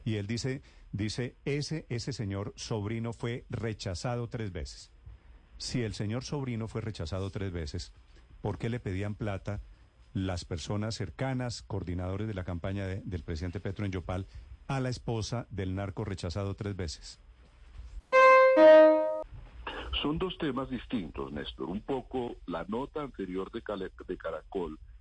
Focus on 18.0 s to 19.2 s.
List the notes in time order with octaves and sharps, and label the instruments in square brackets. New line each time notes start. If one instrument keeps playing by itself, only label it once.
[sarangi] C5
D#4